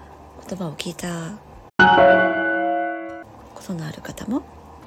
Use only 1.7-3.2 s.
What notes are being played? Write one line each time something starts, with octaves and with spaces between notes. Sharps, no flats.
F#3 G#5 F#6 F#7
E4 C#5 F5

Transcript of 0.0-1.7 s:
言葉を聞いた